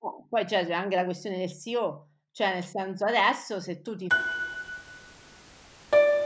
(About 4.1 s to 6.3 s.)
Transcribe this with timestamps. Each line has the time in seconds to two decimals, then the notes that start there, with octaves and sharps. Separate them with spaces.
4.11 F#6
5.93 D5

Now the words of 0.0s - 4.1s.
Oh, poi c'è anche la questione del SEO cioè, nel senso, adesso se tu ti